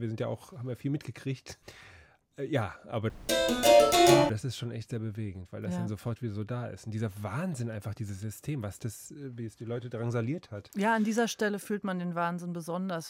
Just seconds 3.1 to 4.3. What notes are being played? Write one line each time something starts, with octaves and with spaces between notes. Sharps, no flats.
E4 C5
B3
D#4 C#5 D5 F5
A4
F4 F#4 F5
C#3 E3 D4